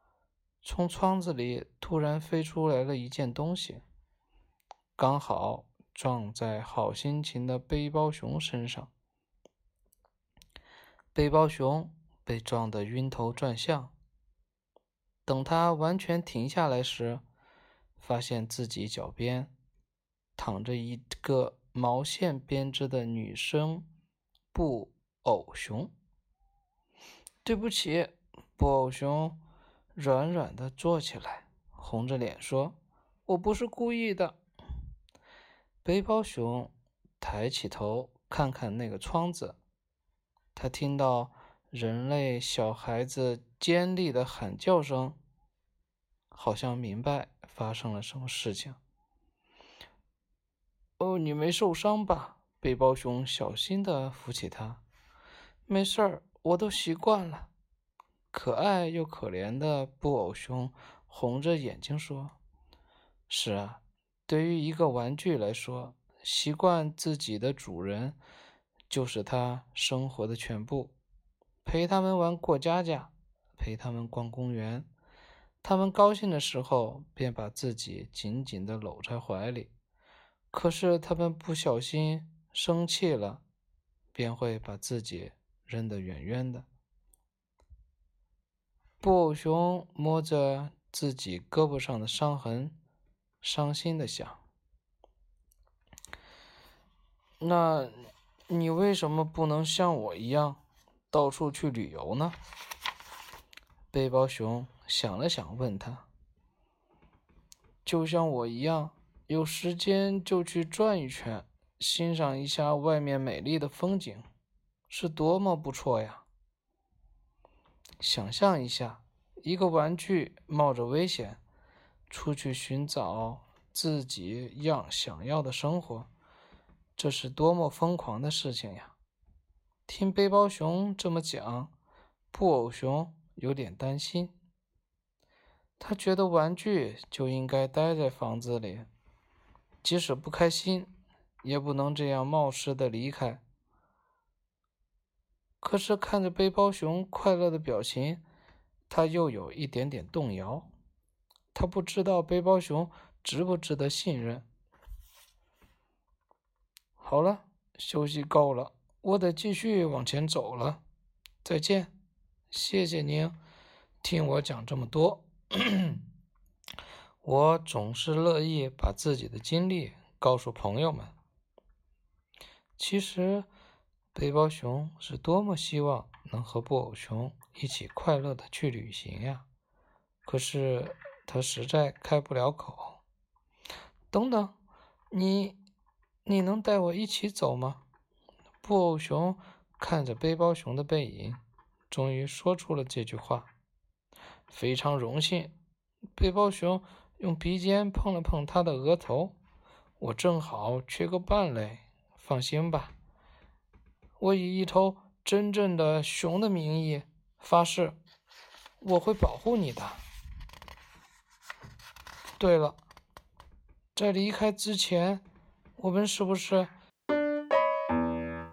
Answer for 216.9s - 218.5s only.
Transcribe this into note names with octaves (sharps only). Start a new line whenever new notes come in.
D4
C#5 D#5 B5
E2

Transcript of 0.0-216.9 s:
从窗子里突然飞出来了一件东西，刚好撞在好心情的背包熊身上。背包熊被撞得晕头转向。等他完全停下来时，发现自己脚边躺着一个毛线编织的女生布偶熊。对不起，布偶熊软软的坐起来，红着脸说：“我不是故意的。”背包熊抬起头看看那个窗子，他听到人类小孩子尖利的喊叫声，好像明白发生了什么事情。哦，你没受伤吧？背包熊小心的扶起他，没事儿。我都习惯了。可爱又可怜的布偶熊红着眼睛说：“是啊，对于一个玩具来说，习惯自己的主人就是他生活的全部。陪他们玩过家家，陪他们逛公园，他们高兴的时候便把自己紧紧地搂在怀里。可是他们不小心生气了，便会把自己。”扔得远远的。布偶熊摸着自己胳膊上的伤痕，伤心的想：“那，你为什么不能像我一样，到处去旅游呢？”背包熊想了想，问他：“就像我一样，有时间就去转一圈，欣赏一下外面美丽的风景。”是多么不错呀！想象一下，一个玩具冒着危险出去寻找自己要想要的生活，这是多么疯狂的事情呀！听背包熊这么讲，布偶熊有点担心。他觉得玩具就应该待在房子里，即使不开心，也不能这样冒失的离开。可是看着背包熊快乐的表情，他又有一点点动摇。他不知道背包熊值不值得信任。好了，休息够了，我得继续往前走了。再见，谢谢您听我讲这么多。我总是乐意把自己的经历告诉朋友们。其实。背包熊是多么希望能和布偶熊一起快乐的去旅行呀！可是他实在开不了口。等等，你，你能带我一起走吗？布偶熊看着背包熊的背影，终于说出了这句话。非常荣幸。背包熊用鼻尖碰了碰他的额头。我正好缺个伴嘞，放心吧。我以一头真正的熊的名义发誓，我会保护你的。对了，在离开之前，我们是不是